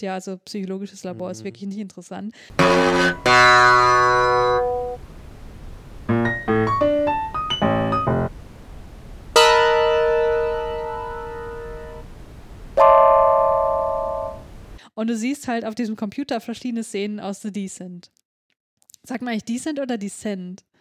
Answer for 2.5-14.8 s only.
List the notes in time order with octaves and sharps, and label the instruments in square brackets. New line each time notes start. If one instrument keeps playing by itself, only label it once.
[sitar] F2
B2
[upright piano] A#2
A#6
A2
C#6
D4
A5
D#6
F#7
A1
D#6
F1
[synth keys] A#4 D#5 A5 B5 E6 F#6
[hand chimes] C#5 D#5 E5 A5 C6 D6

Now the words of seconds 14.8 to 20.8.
Und du siehst halt auf diesem Computer verschiedene Szenen aus The Decent. Sagt man eigentlich Decent oder Descent?